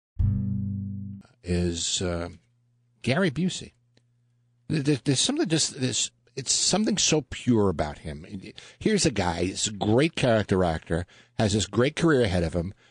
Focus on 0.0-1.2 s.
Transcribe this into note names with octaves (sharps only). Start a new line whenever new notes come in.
G2 B2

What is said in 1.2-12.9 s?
is uh, Gary Busey. There- there- There's something just this it's something so pure about him. Here's a guy, he's a great character actor, has this great career ahead of him.